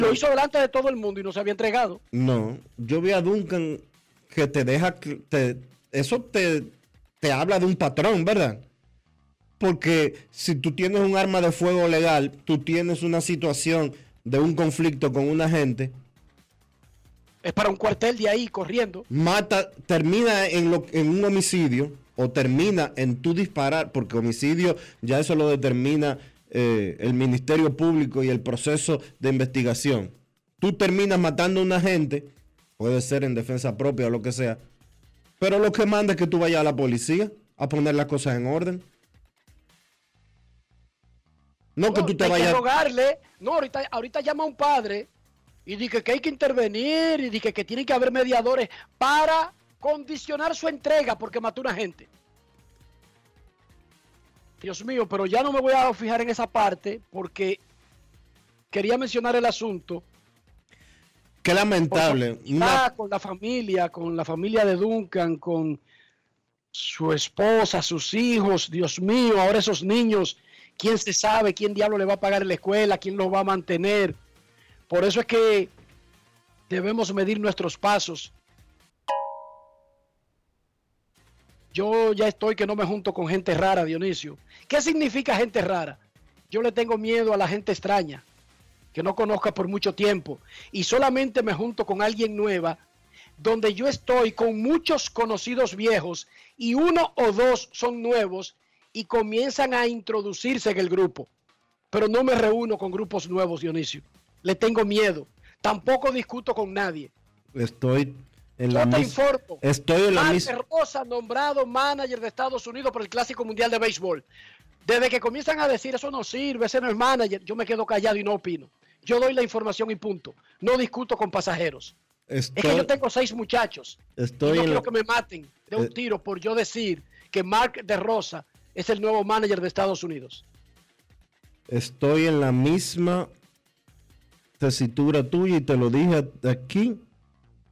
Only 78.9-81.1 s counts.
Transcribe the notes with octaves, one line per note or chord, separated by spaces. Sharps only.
C#5 D#5 G#5 A#5 B5